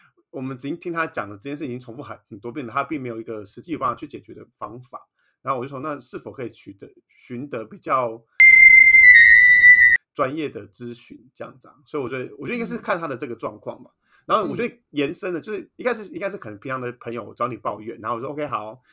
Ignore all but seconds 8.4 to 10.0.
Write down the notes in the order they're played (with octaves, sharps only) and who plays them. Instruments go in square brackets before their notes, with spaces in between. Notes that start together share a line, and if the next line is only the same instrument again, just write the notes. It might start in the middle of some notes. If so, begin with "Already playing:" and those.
Already playing: [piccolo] C7
C7
B6
A#6
B6
A#6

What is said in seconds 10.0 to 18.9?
专业的咨询这样子啊？所以我觉得，我觉得应该是看他的这个状况吧。然后我觉得延伸的，就是一开始应该是可能平常的朋友找你抱怨，然后我说 OK 好